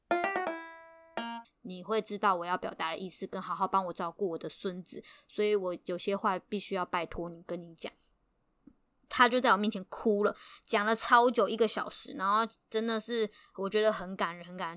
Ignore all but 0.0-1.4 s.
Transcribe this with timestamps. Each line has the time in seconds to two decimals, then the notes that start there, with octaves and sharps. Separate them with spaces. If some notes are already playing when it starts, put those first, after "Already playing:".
0.11 F4
0.24 G4
0.36 F#4
0.47 E4
1.17 A#3